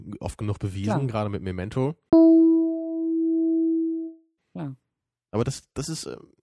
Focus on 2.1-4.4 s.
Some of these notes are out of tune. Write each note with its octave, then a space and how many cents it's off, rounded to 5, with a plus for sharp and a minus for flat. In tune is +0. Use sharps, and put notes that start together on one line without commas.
E4 -15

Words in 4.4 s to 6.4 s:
klar. Aber das, das ist, äh,